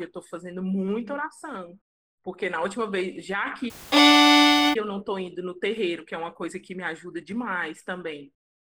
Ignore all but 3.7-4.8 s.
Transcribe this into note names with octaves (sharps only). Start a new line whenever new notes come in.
D4 F#5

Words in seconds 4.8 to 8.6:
eu não tô indo no terreiro, que é uma coisa que me ajuda demais também,